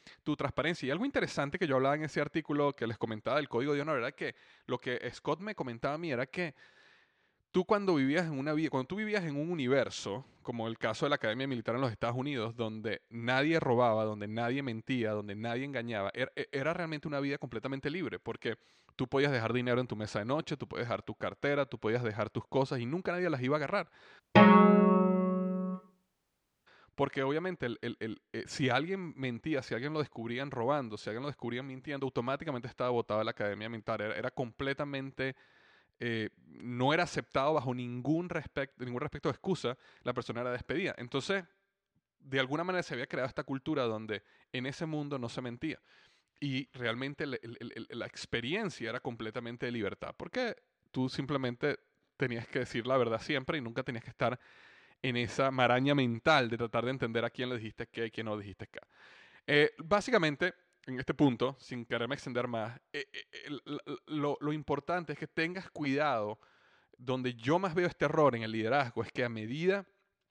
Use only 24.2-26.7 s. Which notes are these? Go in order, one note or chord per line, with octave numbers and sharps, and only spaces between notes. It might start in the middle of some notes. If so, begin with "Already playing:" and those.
F#3 G#3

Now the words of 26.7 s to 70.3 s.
Porque obviamente el, el, el, eh, si alguien mentía, si alguien lo descubrían robando, si alguien lo descubrían mintiendo, automáticamente estaba votado la Academia Militar. Era, era completamente eh, no era aceptado bajo ningún respecto, ningún respecto de excusa, la persona era despedida. Entonces, de alguna manera se había creado esta cultura donde en ese mundo no se mentía. Y realmente la experiencia era completamente de libertad, porque tú simplemente tenías que decir la verdad siempre y nunca tenías que estar en esa maraña mental de tratar de entender a quién le dijiste qué y quién no dijiste qué. Eh, básicamente, en este punto, sin quererme extender más, eh, eh, lo, importante es que tengas cuidado. Donde yo más veo este error en el liderazgo es que a medida